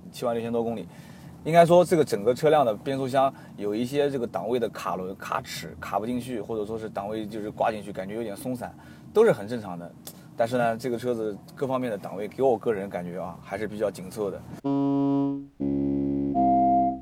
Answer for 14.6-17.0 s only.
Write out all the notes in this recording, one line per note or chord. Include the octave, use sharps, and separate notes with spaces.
C#3
C#2
C2 F5